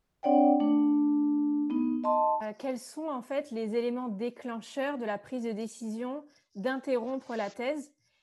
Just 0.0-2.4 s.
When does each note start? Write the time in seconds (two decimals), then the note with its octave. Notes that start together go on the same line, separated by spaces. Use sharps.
0.23 C4 D4 C#5 D5 F#5 G5
0.60 A3 D4
1.70 B3 D#4
2.04 D#5 A5 C6